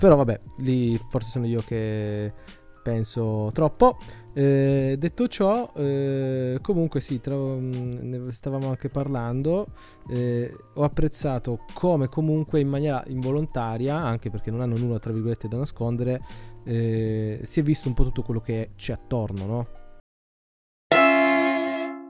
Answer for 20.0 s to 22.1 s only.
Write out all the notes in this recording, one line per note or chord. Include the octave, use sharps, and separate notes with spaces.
C#4 F4 E5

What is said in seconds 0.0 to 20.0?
però vabbè, lì forse sono io che penso troppo. Eh, detto ciò, eh, comunque sì, tra- mh, ne stavamo anche parlando. eh, ho apprezzato come comunque in maniera involontaria, anche perché non hanno nulla tra virgolette da nascondere, eh, si è visto un po' tutto quello che c'è attorno, no?